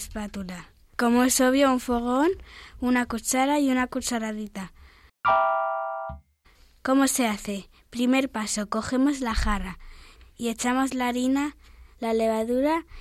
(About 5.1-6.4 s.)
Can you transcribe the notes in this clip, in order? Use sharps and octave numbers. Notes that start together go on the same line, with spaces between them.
E5 G5 A#5 B5 D6 F6